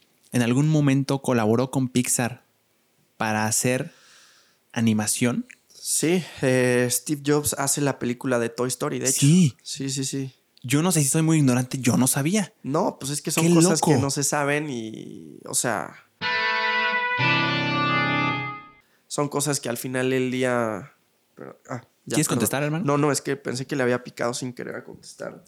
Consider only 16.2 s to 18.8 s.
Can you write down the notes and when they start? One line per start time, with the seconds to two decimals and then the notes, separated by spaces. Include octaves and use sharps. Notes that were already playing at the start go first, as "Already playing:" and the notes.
16.23 A3 B4
17.19 C3 E3 D4
17.89 G#4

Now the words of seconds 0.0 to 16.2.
en algún momento colaboró con Pixar para hacer animación? Sí, eh, Steve Jobs hace la película de Toy Story, de hecho. Sí. Sí, sí, sí. Yo no sé si soy muy ignorante, yo no sabía. No, pues es que son ¡Qué cosas loco! que no se saben y, o sea,